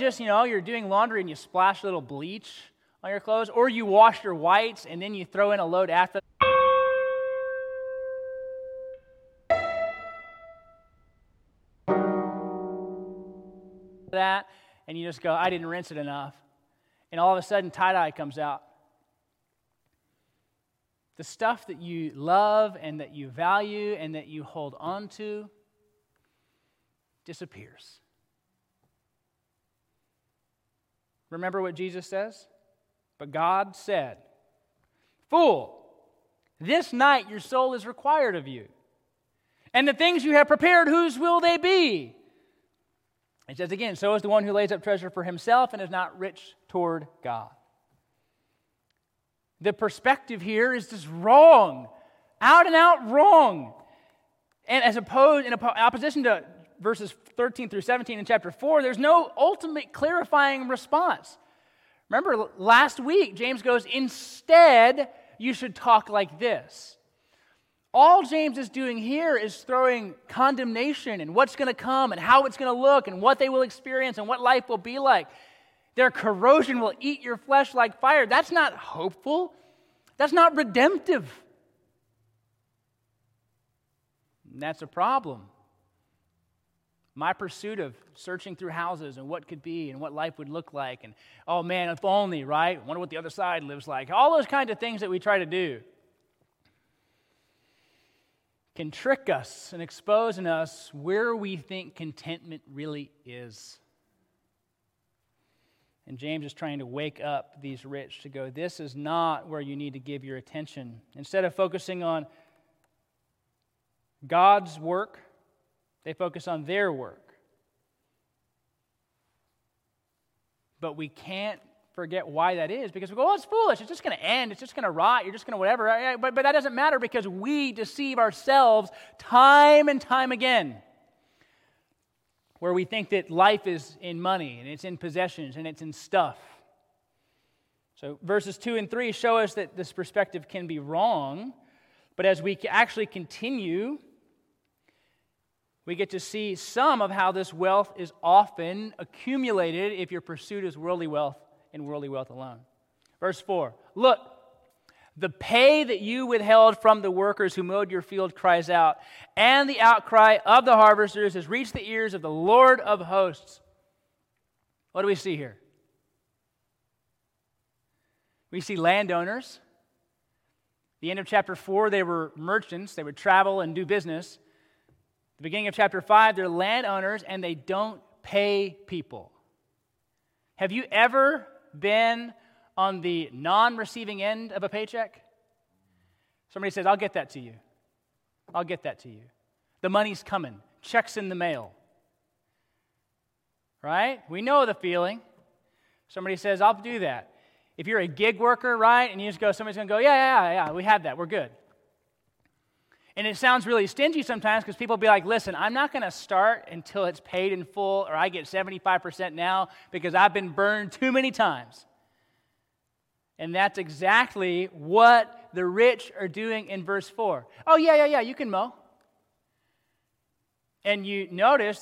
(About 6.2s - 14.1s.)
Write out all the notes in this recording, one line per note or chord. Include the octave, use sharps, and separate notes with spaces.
C5 C#6
E5
F#3 G3 D#4 F#4 A#4 D#5